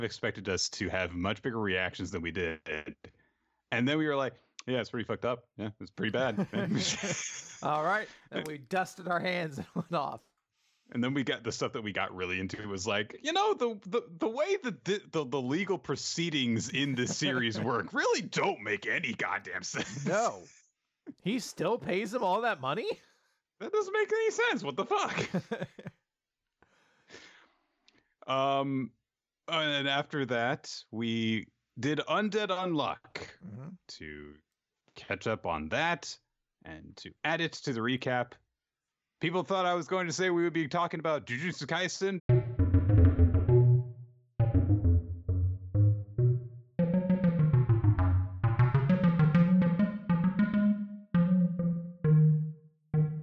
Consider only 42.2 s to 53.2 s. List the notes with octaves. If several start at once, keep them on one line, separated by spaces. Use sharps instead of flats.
B2
F#2
F#2
G#2
F2
F#2
F2
F#2
B2
A#2
F#2
G#2
F2
F#2
G#2
B2
F3
F#3
F#3
F3
D#3
B2
A#2
G#2
F#2
A#2
B2
C#3
F#3
F3
D#3
F3
F#3
F3
G#3
F3
F#3
G#3
G#3
F3
F#3
F3
F3
D#3
D#3